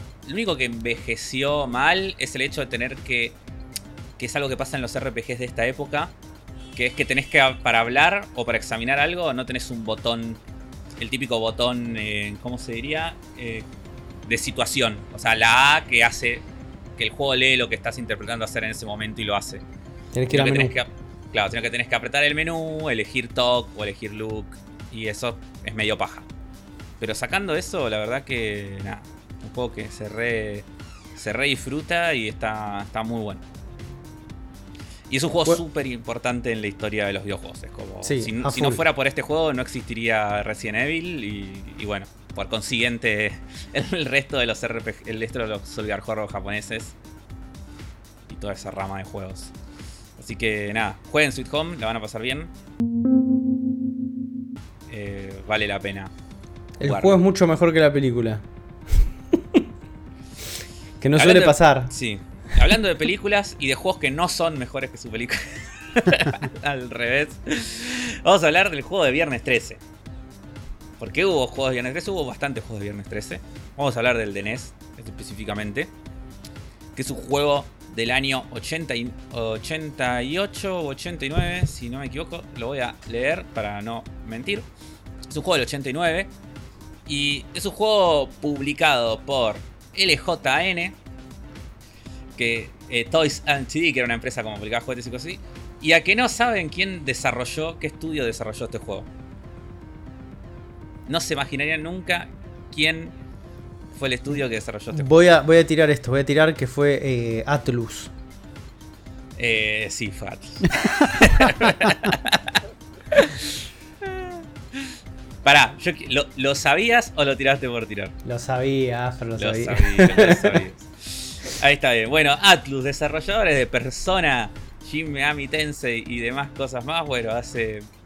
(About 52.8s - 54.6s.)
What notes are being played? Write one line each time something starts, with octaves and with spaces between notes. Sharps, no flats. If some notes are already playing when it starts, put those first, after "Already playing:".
Already playing: A#3
C4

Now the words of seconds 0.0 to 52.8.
lo único que envejeció mal es el hecho de tener que. que es algo que pasa en los RPGs de esta época. Que es que tenés que, para hablar o para examinar algo, no tenés un botón el típico botón, eh, ¿cómo se diría? Eh, de situación. O sea, la A que hace que el juego lee lo que estás interpretando hacer en ese momento y lo hace. Tenés que ir al menú. que- claro, sino que tenés que apretar el menú, elegir talk o elegir look. Y eso es medio paja. Pero sacando eso, la verdad que nada. Un juego que se re, se re disfruta y está, está muy bueno. Y es un juego súper importante en la historia de los videojuegos. Es como, Sí, si, no fuera por este juego, no existiría Resident Evil. Y, y bueno, por consiguiente, el resto de los RPG, el resto de los Solgar Horror japoneses. Y toda esa rama de juegos. Así que nada, jueguen Sweet Home, la van a pasar bien.